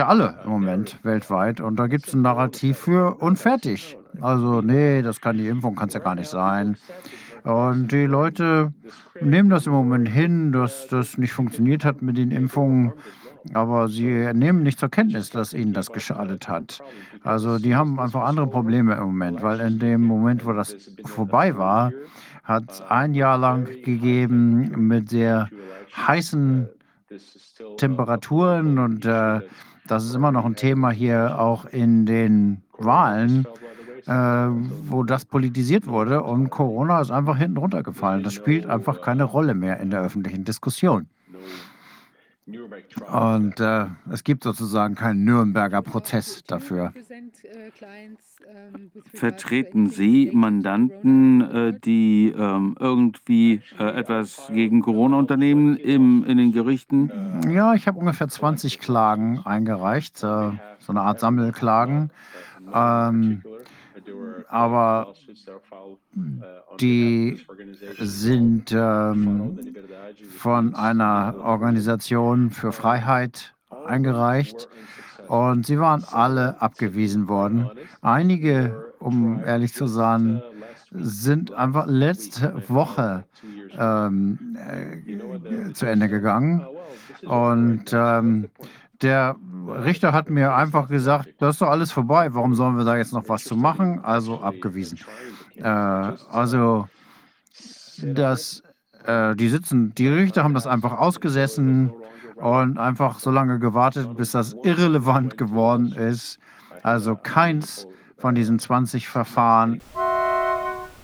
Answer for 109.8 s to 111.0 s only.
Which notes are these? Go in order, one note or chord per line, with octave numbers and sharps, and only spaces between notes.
F#4 D#5 E5 C6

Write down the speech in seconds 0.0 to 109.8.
ja alle im Moment weltweit. Und da gibt es ein Narrativ für und fertig. Also, nee, das kann die Impfung, kann es ja gar nicht sein. Und die Leute nehmen das im Moment hin, dass das nicht funktioniert hat mit den Impfungen. Aber sie nehmen nicht zur Kenntnis, dass ihnen das geschadet hat. Also die haben einfach andere Probleme im Moment, weil in dem Moment, wo das vorbei war, hat es ein Jahr lang gegeben mit sehr heißen Temperaturen und äh, das ist immer noch ein Thema hier auch in den Wahlen, äh, wo das politisiert wurde und Corona ist einfach hinten runtergefallen. Das spielt einfach keine Rolle mehr in der öffentlichen Diskussion. Und äh, es gibt sozusagen keinen Nürnberger Prozess dafür. Vertreten Sie Mandanten, äh, die ähm, irgendwie äh, etwas gegen Corona unternehmen im, in den Gerichten? Ja, ich habe ungefähr 20 Klagen eingereicht, äh, so eine Art Sammelklagen. Ähm, aber die sind ähm, von einer Organisation für Freiheit eingereicht und sie waren alle abgewiesen worden. Einige, um ehrlich zu sein, sind einfach letzte Woche ähm, äh, zu Ende gegangen. Und ähm, der Richter hat mir einfach gesagt, das ist doch alles vorbei, warum sollen wir da jetzt noch was zu machen? Also abgewiesen. Äh, also das, äh, die sitzen, die Richter haben das einfach ausgesessen und einfach so lange gewartet, bis das irrelevant geworden ist. Also keins von diesen 20 Verfahren